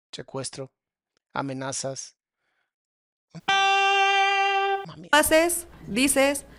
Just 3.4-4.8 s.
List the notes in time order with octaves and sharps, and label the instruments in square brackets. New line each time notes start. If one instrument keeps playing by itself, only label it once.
[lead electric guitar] G4